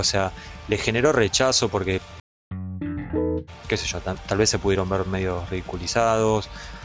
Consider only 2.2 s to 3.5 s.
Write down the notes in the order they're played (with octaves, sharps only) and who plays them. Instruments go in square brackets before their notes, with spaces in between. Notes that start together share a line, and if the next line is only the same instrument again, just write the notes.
[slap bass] F#2
[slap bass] F2 E3 [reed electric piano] D4
[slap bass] F1 A2 C3
[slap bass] E2 B3 [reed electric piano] D#4 A4 B4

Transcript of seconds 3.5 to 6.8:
qué sé yo, tal, tal vez se pudieron ver medio ridiculizados,